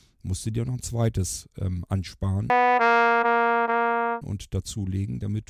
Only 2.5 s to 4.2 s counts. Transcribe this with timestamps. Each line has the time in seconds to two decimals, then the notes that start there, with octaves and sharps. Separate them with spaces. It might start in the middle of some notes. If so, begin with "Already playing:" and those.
Already playing: B3
2.79 A#3
3.24 A#3
3.68 A#3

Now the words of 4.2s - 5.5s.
und dazulegen, damit